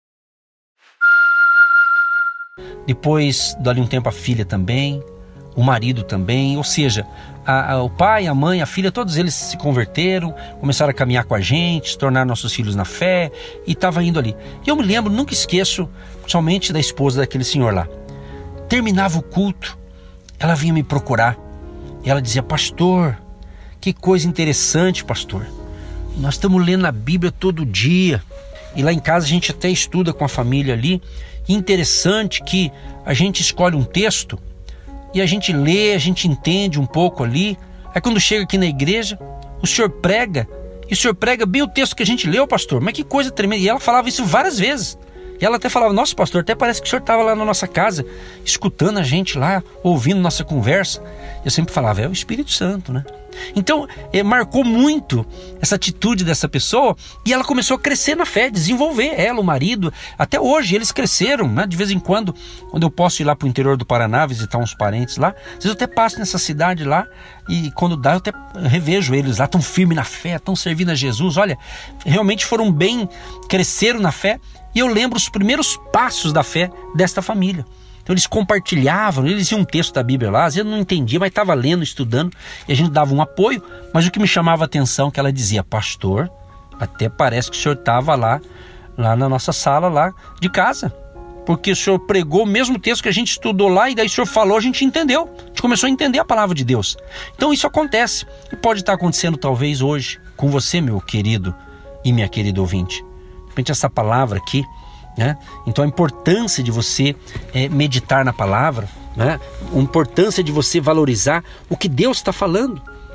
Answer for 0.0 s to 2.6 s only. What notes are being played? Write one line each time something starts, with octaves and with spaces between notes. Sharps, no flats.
F6